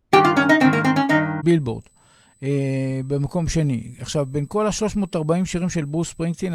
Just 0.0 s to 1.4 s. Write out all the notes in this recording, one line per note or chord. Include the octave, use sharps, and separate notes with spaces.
G2 D#3 G4
F4
C#4
D#4
G#2 D#3 C4
A#3
C4
C#4
G2 D#3 D#4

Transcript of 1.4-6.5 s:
בילבורד. אה, במקום שני. עכשיו, בין כל ה-340 שירים של ברוס ספרינגסטין,